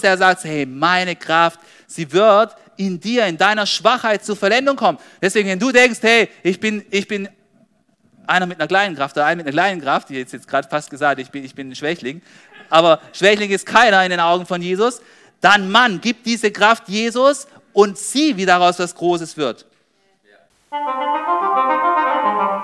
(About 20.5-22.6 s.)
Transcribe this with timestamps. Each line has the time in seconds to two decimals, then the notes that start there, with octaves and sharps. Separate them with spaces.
20.73 D4
20.87 C4
21.00 D4
21.14 D#4
21.27 F4
21.42 G4
21.56 C4
21.69 D#4
21.84 F4
21.97 D#4
22.05 C4
22.11 D4
22.25 G#3
22.38 G3